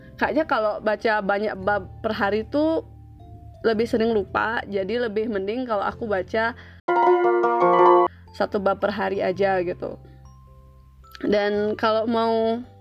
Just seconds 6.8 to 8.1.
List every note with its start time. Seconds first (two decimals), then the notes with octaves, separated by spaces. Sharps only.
6.88 F4 B5
6.96 A#5
7.02 F4 B5
7.24 A#3
7.43 A#3
7.60 F3 C#6
7.73 B5
7.79 F3
7.85 B5